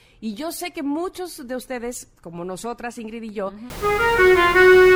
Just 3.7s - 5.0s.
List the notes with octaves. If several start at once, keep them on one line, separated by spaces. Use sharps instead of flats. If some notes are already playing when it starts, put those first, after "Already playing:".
G#4
A#4
F#4
F4
F#4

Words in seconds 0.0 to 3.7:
Y yo sé que muchos de ustedes, como nosotras, Ingrid y yo,